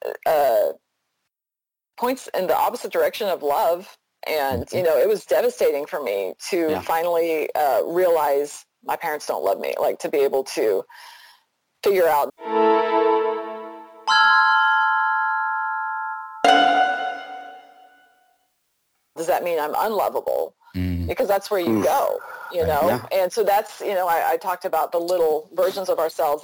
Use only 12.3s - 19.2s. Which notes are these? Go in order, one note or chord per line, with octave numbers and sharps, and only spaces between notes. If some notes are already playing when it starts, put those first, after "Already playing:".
A3 E4 A4 A#4
A5 C6 E6 F6 G#6
F5 F#5